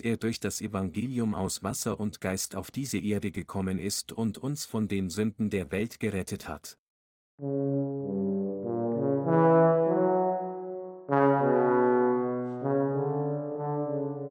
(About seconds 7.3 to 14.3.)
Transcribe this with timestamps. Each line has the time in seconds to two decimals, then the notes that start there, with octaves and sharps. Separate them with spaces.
7.41 C#3
8.03 G2
8.64 A#2
8.95 C#3
9.25 E3
9.87 F#3
11.09 C#3
11.40 B2
12.63 C#3
12.93 D3
13.54 D3
13.85 C#3